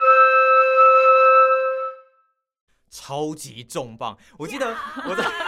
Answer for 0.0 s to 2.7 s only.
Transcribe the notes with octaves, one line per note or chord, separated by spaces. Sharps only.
C5 E6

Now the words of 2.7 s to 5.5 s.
超级重磅。我记得我在